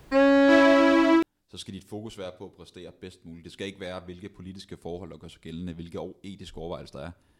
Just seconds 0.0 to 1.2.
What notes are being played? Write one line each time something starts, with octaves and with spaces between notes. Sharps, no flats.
C#4
E4